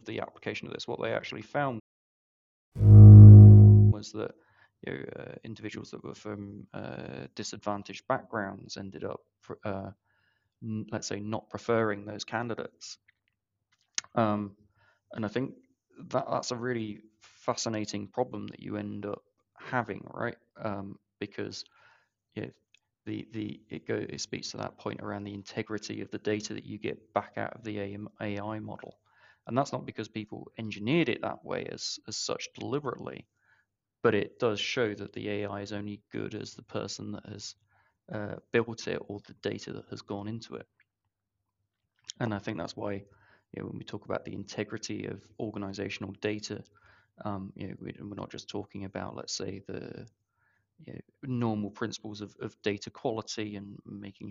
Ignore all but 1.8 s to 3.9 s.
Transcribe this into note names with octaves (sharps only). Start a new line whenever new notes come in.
G#1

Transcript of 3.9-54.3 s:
was that you know, uh, individuals that were from uh, disadvantaged backgrounds ended up, uh, n- let's say, not preferring those candidates. Um, and I think that that's a really fascinating problem that you end up having, right? Um, because you know, the the it it speaks to that point around the integrity of the data that you get back out of the AI model, and that's not because people engineered it that way as as such deliberately but it does show that the AI is only good as the person that has uh, built it or the data that has gone into it. And I think that's why, you know, when we talk about the integrity of organizational data, um, you know, we're not just talking about, let's say, the you know, normal principles of, of data quality and making